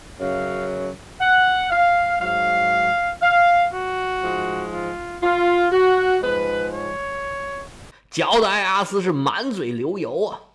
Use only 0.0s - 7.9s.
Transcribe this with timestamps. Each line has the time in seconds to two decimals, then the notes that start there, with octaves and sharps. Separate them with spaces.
0.20 F#2 C#3 F#3 F5
1.21 F#5
1.70 F5
2.21 G#2 F#3 F5
3.22 F5
3.72 F#4
4.22 G#2 F3 G#3
4.72 F4
5.22 F4
5.72 F#4
6.22 G#2 F3 G#3 B4
6.72 C#5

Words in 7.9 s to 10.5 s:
嚼的埃阿斯是满嘴流油啊。